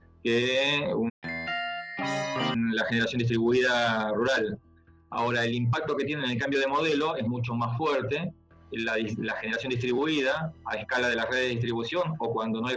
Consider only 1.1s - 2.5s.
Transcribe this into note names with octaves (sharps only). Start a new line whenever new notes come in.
E2 A6 C7
F5 A#6
C#3 G3 C#4 D#5 B5
C3 D#3 A#3 C4 G4 D6 D#6 F#7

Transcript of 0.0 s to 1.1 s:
que